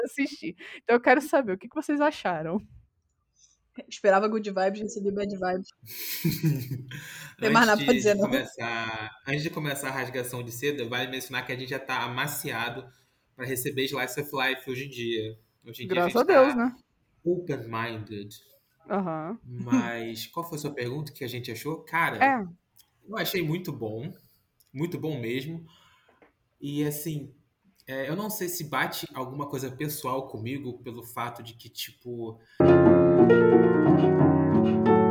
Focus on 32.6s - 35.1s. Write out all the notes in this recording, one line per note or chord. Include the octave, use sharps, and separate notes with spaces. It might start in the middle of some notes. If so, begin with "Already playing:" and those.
Already playing: F2 C#3 F3
F4
F2 C#3 F3
A#2 F3 F#4
A#4
A4
A#2 F3 F#4
F4
D#4
F#2 D#3 F#3 F4
D#4
F#4
F#2 D#3 F#3
A2 F#3
A2 F#3 A4